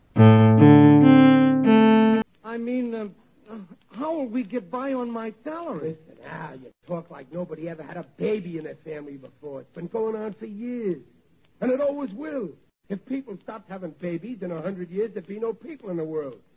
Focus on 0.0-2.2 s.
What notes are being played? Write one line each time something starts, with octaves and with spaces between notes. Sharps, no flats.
A2
D3
C4
A3